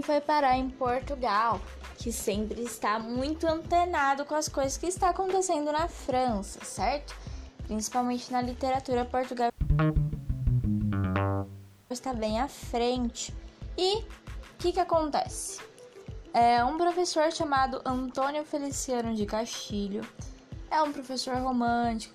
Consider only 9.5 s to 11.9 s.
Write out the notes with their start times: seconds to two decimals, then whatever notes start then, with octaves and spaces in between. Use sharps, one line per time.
9.61 C#3
9.70 D3
9.79 D#3
9.96 D3
10.13 C#3
10.29 C3
10.47 B2
10.64 G#2
10.81 G#2
10.92 G2
11.04 F#2
11.15 G2